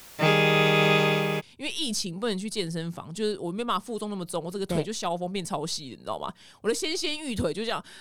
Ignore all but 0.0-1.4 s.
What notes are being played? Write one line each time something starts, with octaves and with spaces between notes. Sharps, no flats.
D#3 G3 G#4